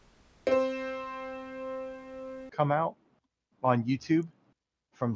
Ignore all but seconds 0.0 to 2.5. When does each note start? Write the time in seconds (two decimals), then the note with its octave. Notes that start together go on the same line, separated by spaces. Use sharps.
0.47 C4 C5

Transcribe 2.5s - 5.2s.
come out on YouTube from